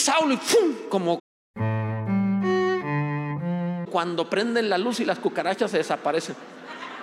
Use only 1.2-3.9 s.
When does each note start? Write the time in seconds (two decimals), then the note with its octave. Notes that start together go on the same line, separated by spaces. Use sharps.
1.57 A2
2.06 G3
2.42 F#4
2.84 D3
3.40 F3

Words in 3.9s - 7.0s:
cuando prenden la luz y las cucarachas se desaparecen.